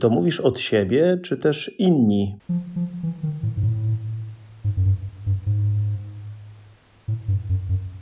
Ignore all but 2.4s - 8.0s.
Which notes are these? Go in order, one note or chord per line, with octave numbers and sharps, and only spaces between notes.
F3
F3
E3
D#3
A2
G#2
A2
G#2
F#2
G2
G2
G#2
A2
G2
F#2
F#2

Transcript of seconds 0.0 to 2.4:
to mówisz od siebie, czy też inni